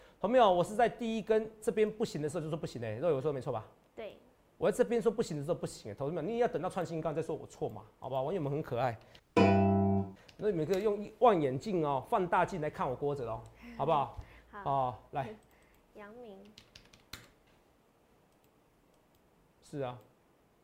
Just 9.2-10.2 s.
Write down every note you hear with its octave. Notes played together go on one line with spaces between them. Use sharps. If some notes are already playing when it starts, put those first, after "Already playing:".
G2 E4 B4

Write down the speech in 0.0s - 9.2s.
同没有？我是在第一根这边不行的时候就说不行嘞，肉友说没错吧？对。我在这边说不行的时候不行，同志们，你也要等到创新高再说我错嘛？好不好？网友们很可爱，